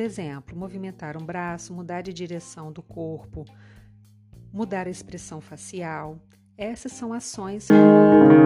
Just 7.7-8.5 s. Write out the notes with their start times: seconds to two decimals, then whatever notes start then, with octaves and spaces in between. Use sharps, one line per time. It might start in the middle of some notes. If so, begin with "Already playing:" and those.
Already playing: D#3 G#3
8.12 D#3
8.21 C#3
8.30 D#3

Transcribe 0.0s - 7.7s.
exemplo, movimentar um braço, mudar de direção do corpo, mudar a expressão facial. Essas são ações